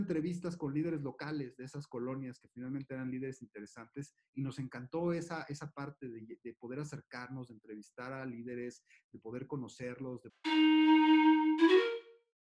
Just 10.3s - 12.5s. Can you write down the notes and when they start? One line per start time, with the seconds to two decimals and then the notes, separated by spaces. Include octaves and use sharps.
10.45 D#4
11.59 E4
11.68 F#4
11.77 A#4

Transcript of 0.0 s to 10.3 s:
entrevistas con líderes locales de esas colonias que finalmente eran líderes interesantes, y nos encantó esa, esa parte de, de poder acercarnos, de entrevistar a líderes, de poder conocer de